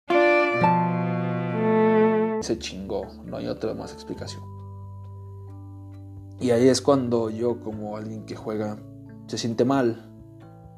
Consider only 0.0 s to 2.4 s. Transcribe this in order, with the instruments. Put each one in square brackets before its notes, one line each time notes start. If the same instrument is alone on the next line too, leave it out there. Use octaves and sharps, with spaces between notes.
[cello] D4 D5 [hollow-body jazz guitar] F4
[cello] B2 [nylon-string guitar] F3 F5 A5
[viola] A3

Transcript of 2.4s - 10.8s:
se chingó, no hay otra más explicación. Y ahí es cuando yo como alguien que juega se siente mal.